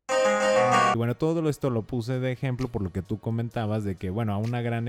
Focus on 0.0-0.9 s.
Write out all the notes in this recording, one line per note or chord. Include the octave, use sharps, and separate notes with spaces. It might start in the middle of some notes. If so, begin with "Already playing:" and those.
C4 D#4
G#3
C4 D#4
B2
G3 A#3 D#4 F#4